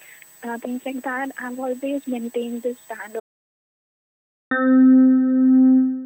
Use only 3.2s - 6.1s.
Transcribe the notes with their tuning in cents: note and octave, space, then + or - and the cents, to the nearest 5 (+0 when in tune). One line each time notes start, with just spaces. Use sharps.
C4 -15